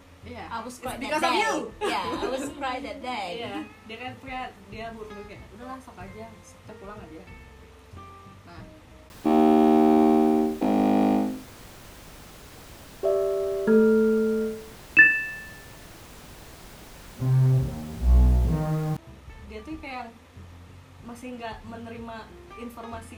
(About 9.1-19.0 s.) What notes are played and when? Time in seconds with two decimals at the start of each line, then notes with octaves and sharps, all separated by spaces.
9.25 D#2
10.61 G#1
13.03 G4 D5 E5
13.67 A3 A4 F6 G#6
14.97 A6 E7
17.18 C3
17.60 D#2
17.96 B1
18.48 D#3